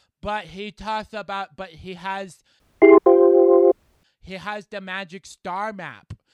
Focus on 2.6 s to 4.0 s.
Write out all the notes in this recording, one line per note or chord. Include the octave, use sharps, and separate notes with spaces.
E4 G4 G#4 C6
F4 G4 C5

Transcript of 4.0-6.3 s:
he has the magic star map.